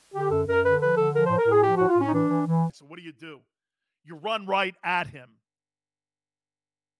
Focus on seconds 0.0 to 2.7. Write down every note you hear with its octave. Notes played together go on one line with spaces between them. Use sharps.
D3 G4
F#2 A4
F#2 A#4
D3 B4
F3 B4
D3 A4
F3 A#4
C5
A2
A#4
A2 G#4
F3 G4
F#4
A2
F4
A2 C#4
D#4
E3 D4
E3
E3